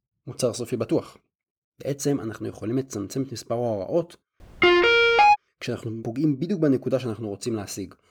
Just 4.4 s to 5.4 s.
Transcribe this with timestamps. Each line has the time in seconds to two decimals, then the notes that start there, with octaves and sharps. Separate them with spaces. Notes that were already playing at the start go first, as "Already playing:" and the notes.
4.63 F4
4.84 A#4
5.19 G#5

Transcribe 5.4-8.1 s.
כשאנחנו פוגעים בדיוק בנקודה שאנחנו רוצים להשיג.